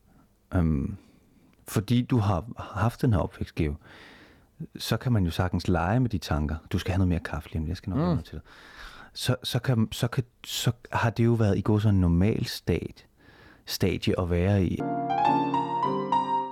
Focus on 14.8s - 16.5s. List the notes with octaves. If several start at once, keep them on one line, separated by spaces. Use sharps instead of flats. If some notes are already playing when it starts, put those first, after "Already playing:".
Already playing: C#3 F3 A#3 D4 F5
G5
G#5
C#3 F3 A#3 D4 A5
A#5
D3 G3 C4 B5
A#5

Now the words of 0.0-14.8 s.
øhm, fordi du har haft den her opvækstgave, så kan man jo sagtens lege med de tanker. Du skal have noget mere kaffe lige jeg skal nok mm. noget til dig. Så, så, kan, så, kan, så har det jo været i går så en normal stat, stadie at være i.